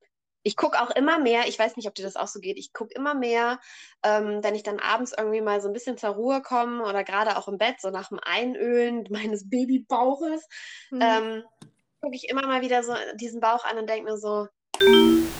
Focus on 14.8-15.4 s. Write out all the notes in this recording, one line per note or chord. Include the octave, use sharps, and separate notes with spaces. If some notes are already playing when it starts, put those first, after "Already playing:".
G4
A#3
E4